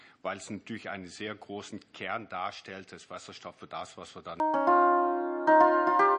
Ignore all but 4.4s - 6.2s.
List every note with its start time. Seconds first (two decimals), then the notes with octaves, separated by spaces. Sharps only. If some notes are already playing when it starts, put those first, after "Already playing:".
Already playing: D#4
4.54 C#4
4.67 F4
5.47 D#4
5.60 F4
5.87 F4
5.99 G4